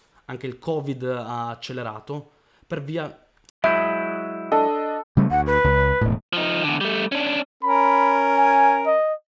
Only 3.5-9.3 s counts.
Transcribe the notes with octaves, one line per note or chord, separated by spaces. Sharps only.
F#3 G#3 E4 E5 D#6 G6
D4 A4 D#5
C#3 G3 A3
D2 F#5
B4
C#2
E1 A2
F3 D#4
E2 D3
G3 A3
C#4 D4
C#4 A#4 B5
G#5
D#5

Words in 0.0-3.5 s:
anche il Covid ha accelerato per via...